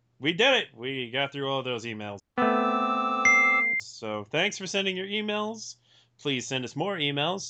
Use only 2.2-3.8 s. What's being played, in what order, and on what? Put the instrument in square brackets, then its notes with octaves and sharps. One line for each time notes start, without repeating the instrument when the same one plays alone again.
[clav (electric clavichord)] A3 B3 [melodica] C4 D6 E6
[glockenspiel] C7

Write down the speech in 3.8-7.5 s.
So thanks for sending your emails. Please send us more emails.